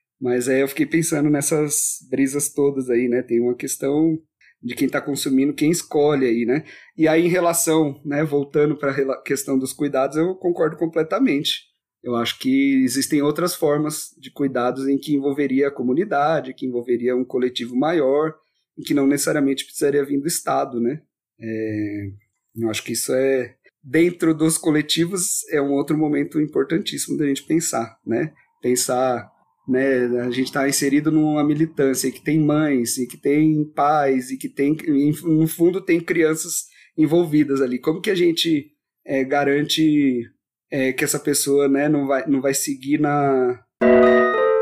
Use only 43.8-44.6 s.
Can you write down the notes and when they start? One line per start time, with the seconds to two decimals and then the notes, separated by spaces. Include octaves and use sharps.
43.81 A#3 F#4 B4 D#5 E5
44.03 D#6 A#6
44.34 A4 C5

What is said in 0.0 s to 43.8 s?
Mas aí eu fiquei pensando nessas brisas todas aí, né? Tem uma questão de quem está consumindo, quem escolhe aí, né? E aí em relação, né, voltando para a questão dos cuidados, eu concordo completamente. Eu acho que existem outras formas de cuidados em que envolveria a comunidade, que envolveria um coletivo maior, e que não necessariamente precisaria vir do Estado, né? É, eu acho que isso é dentro dos coletivos é um outro momento importantíssimo da gente pensar, né? Pensar, né? A gente está inserido numa militância que tem mães e que tem pais e que tem, no fundo, tem crianças envolvidas ali. Como que a gente é, garante é, que essa pessoa, né, não vai, não vai seguir na,